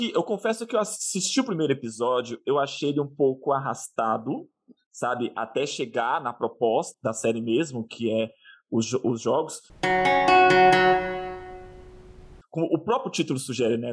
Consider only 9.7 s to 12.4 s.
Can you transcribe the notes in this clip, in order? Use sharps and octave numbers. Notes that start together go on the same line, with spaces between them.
F#3
C#4
F#4
F#3
F#3